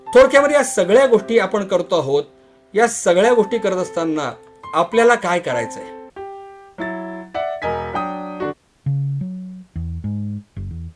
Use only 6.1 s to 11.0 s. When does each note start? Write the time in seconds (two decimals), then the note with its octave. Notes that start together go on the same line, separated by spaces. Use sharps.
6.16 G4
6.78 F#3 E4 A6
7.34 D5 E5 F#5
7.62 E1 A#4 D#5 G#5 B6
7.93 F#3 D4 G5 D#6
8.40 D3 D4 F#4
8.86 C#3
9.21 F#3
9.76 E2
10.04 G#2
10.56 F#1
10.71 E2